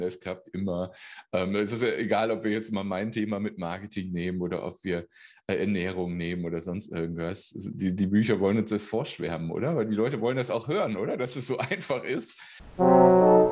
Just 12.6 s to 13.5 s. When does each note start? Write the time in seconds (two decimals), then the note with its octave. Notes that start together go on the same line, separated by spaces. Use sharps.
12.79 C3 F#3
13.20 D#4 F#4 A4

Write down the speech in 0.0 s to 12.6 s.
Es klappt immer. Ähm, es ist ja egal, ob wir jetzt mal mein Thema mit Marketing nehmen oder ob wir äh, Ernährung nehmen oder sonst irgendwas. Die, die Bücher wollen uns das vorschwärmen, oder? Weil die Leute wollen das auch hören, oder? Dass es so einfach ist.